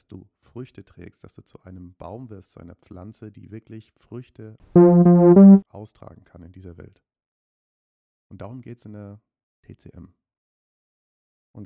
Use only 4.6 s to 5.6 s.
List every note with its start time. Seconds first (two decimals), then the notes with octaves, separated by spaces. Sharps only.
4.76 F3
5.05 F3
5.36 G3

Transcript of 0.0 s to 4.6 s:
du Früchte trägst, dass du zu einem Baum wirst, zu einer Pflanze, die wirklich Früchte